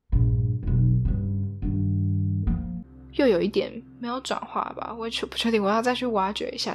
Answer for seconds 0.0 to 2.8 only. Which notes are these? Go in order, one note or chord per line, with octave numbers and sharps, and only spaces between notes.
A#1 G2
F1 B1
G2 C#3
G2 D#3
F3 A#3